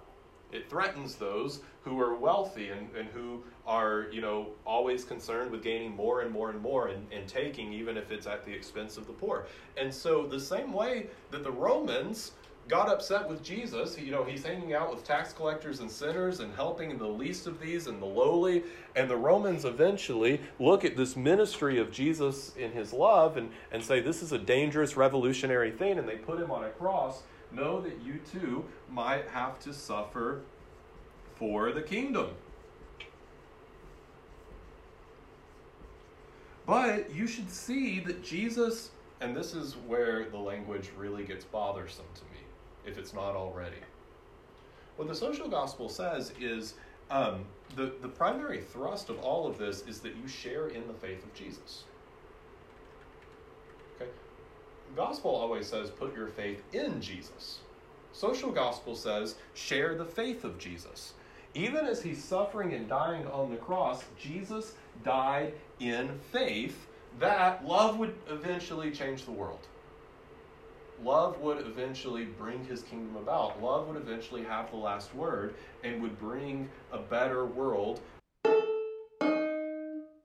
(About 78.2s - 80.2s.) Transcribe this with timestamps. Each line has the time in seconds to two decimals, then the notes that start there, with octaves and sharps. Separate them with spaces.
78.45 A4
79.21 D#4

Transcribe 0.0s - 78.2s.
It threatens those who are wealthy and, and who are, you know, always concerned with gaining more and more and more and, and taking, even if it's at the expense of the poor. And so, the same way that the Romans got upset with Jesus. You know, he's hanging out with tax collectors and sinners and helping the least of these and the lowly. And the Romans eventually look at this ministry of Jesus in his love and, and say, this is a dangerous revolutionary thing. And they put him on a cross. Know that you too might have to suffer for the kingdom. But you should see that Jesus, and this is where the language really gets bothersome to me if it's not already. What the social gospel says is um, the, the primary thrust of all of this is that you share in the faith of Jesus. Gospel always says put your faith in Jesus. Social gospel says share the faith of Jesus. Even as he's suffering and dying on the cross, Jesus died in faith that love would eventually change the world love would eventually bring his kingdom about. Love would eventually have the last word and would bring a better world